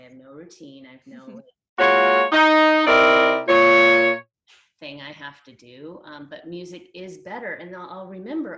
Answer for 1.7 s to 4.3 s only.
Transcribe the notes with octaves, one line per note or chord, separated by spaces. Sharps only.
G#3 A#3 F4 F#4 C#5
D#4
C3 C4 D#4 E4 A#4 D5
A#2 C#5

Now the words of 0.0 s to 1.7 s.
I have no routine. I have no